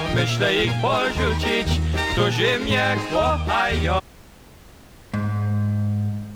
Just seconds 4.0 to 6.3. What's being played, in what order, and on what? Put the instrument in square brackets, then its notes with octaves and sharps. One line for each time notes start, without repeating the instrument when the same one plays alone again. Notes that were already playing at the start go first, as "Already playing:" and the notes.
[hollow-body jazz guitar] G#2